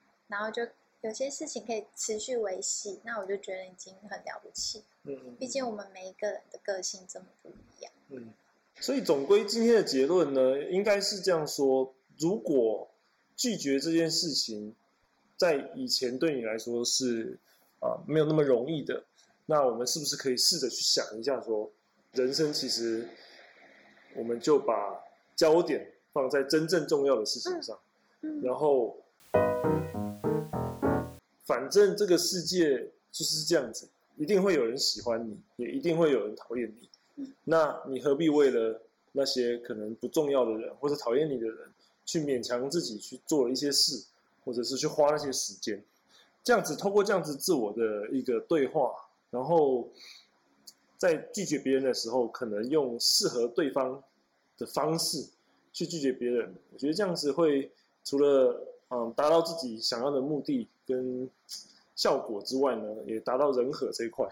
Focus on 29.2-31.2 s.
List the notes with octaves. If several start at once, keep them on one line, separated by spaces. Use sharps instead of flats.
G#1 B4 D#5
F#2 D#3
G#2
D#3 A3
E1
E2 B2 A3 C#4